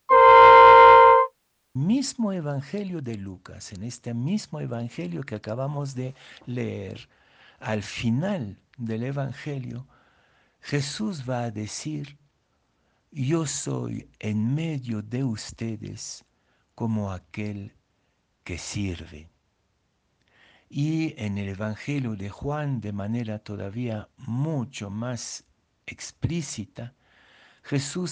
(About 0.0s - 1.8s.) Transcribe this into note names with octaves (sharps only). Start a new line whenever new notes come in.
A#4 C5 C6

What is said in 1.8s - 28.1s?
mismo Evangelio de Lucas, en este mismo Evangelio que acabamos de leer, al final del Evangelio, Jesús va a decir, yo soy en medio de ustedes como aquel que sirve. Y en el Evangelio de Juan, de manera todavía mucho más explícita, Jesús